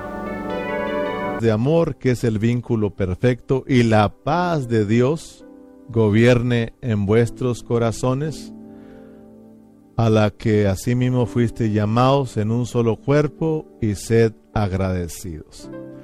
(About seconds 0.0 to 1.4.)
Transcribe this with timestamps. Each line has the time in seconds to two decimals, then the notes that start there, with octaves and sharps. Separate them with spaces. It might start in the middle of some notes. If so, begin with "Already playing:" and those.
Already playing: A1 G#2 F#3 D4
0.26 A4
0.50 B4
0.68 C#5
0.87 D5
1.05 F#5
1.24 B2